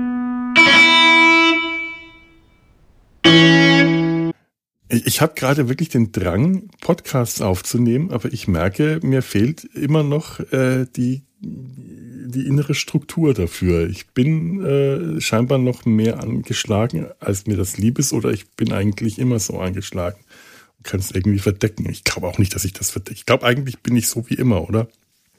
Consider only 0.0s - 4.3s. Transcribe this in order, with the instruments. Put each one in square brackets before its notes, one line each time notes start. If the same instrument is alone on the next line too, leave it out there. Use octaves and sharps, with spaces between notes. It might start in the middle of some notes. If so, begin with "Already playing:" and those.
Already playing: [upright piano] B3
[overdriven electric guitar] E4
C#4
E4
[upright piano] E3 [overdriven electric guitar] C#4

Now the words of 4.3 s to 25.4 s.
Ich, ich habe gerade wirklich den Drang, Podcasts aufzunehmen, aber ich merke, mir fehlt immer noch äh, die die innere Struktur dafür. Ich bin äh, scheinbar noch mehr angeschlagen, als mir das lieb ist, oder ich bin eigentlich immer so angeschlagen kann es irgendwie verdecken. Ich glaube auch nicht, dass ich das verdecke. Ich glaube, eigentlich bin ich so wie immer, oder?